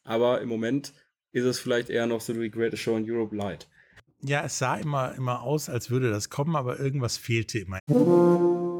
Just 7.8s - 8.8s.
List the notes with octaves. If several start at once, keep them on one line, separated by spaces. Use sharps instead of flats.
D3
B3
D4
F3